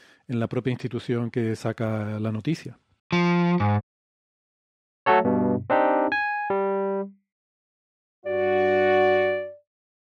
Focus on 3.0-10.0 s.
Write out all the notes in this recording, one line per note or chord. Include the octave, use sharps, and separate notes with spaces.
F3
G#2
F#3 A3 F#4 A4 C#5
G2 B2
C4 D4 D#4 G4
G#5
G3
G2 F#4 D5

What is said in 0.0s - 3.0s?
la propia institución que saca la noticia.